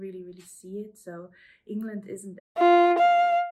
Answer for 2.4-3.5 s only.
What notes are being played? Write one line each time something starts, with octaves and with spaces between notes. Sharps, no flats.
F4
F5